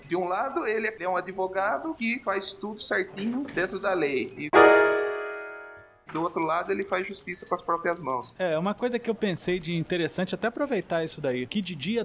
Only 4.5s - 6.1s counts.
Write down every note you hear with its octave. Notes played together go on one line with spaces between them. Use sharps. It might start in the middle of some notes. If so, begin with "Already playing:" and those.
E4 F#4 G#4 A#4 D5 D#5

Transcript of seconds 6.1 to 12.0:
do outro lado, ele faz justiça com as próprias mãos. É, uma coisa que eu pensei de interessante, até aproveitar isso daí, que de dia